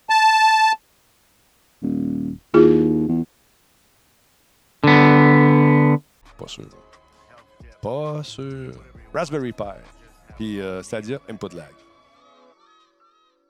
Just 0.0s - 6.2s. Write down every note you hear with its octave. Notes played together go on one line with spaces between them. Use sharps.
A5
D#1
D#2 E4 F4 G#4
E2
D3 B3